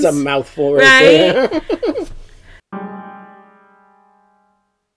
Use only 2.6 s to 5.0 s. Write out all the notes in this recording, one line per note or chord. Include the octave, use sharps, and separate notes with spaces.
G3 G#3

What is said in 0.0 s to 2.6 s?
That's a mouthful right, Right? there.